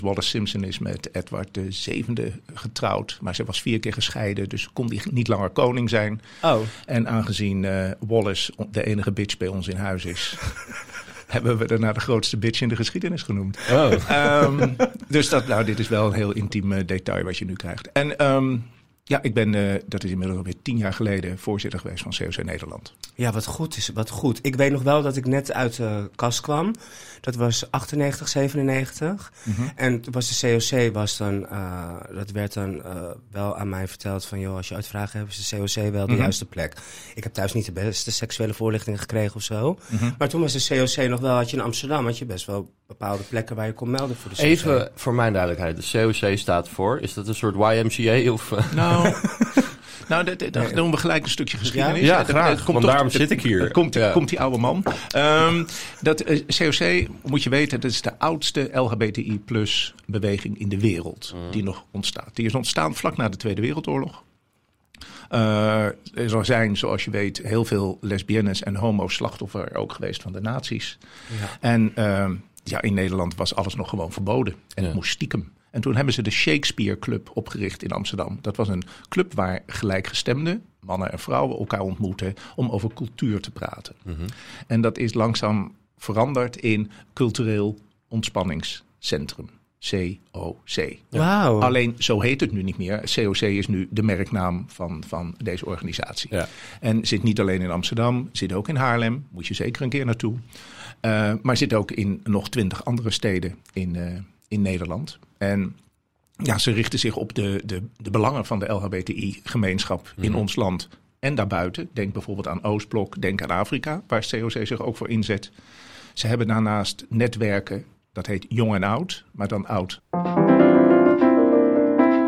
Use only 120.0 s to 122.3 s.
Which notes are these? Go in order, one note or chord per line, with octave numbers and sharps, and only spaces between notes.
F3
F3
E3 G3
C4 E4
D4 F4
C4 E4
D4 F4
D4 F4
C4 E4
A#3 D4
A#3 D4
A#3 D4
C4 E4